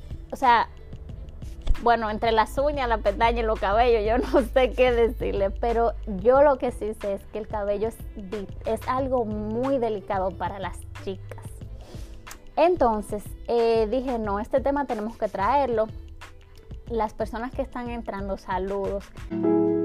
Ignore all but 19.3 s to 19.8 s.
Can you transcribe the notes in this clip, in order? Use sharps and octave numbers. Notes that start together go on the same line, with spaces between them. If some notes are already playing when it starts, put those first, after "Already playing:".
Already playing: A2 F#3 E4
E4 G#4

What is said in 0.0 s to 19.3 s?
O sea, bueno, entre las uñas, la pestaña y los cabellos, yo no sé qué decirle, pero yo lo que sí sé es que el cabello es, es algo muy delicado para las chicas. Entonces, eh, dije, no, este tema tenemos que traerlo las personas que están entrando, saludos.